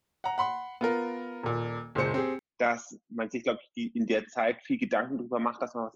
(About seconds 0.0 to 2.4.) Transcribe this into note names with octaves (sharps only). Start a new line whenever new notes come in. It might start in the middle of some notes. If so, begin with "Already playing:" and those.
F#5 A#5
F#5 B5 C6
B3 F4 A#4
D#1 A#2
F#1 A#2 G#3 C5 C#7
C4 G4 G#4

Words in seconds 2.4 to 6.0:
dass man sich, glaube ich, in der Zeit viel Gedanken darüber macht, dass man was